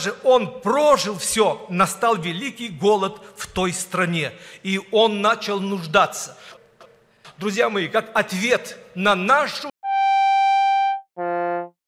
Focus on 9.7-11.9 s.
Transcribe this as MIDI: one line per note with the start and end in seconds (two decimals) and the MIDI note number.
9.86 10.95 79
11.19 11.63 53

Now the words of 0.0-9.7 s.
же он прожил все, настал великий голод в той стране, и он начал нуждаться друзья мои, как ответ на нашу